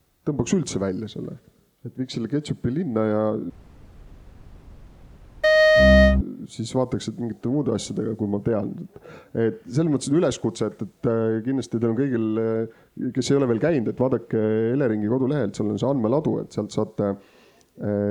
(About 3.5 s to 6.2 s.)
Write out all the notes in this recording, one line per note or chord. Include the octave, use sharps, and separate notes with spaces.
D#5
C2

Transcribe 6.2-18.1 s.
siis vaataks, et mingite muude asjadega, kui ma tean. et selles mõttes üleskutse, et, et äh, kindlasti teil on kõigil, äh, kes ei ole veel käinud, et vaadake Eleringi kodulehelt, seal on see andmeladu, et sealt saate äh,